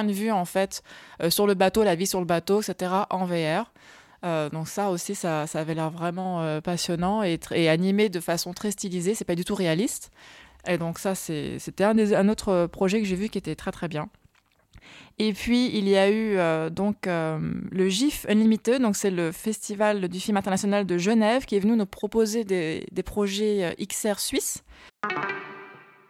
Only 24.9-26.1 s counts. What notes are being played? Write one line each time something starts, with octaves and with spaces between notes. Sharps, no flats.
G#3
F#4
D3
G3
G4